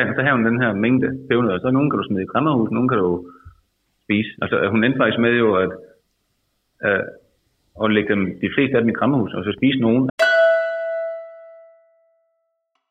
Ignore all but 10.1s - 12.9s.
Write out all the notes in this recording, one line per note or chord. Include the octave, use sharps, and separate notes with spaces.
E5 F#6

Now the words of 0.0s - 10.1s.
så havde hun den her mængde pebernødder, så nogle kan du smide i kræmmerhus, nogle kan du spise. Altså hun endte faktisk med jo, at øh, at lægge dem, de fleste af dem i kræmmerhus, og så spise nogen.